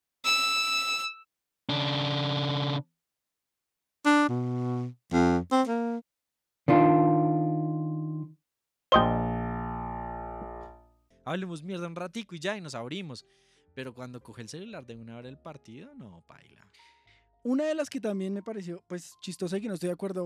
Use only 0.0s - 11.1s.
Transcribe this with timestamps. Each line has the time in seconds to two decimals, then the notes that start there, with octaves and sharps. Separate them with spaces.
0.25 E6
1.69 C#3 D4
4.06 D4
4.29 B2
5.13 F2
5.52 C4
5.67 A#3
6.68 D#3 D4 F4
8.92 A#1 C5 D#5 G5 G7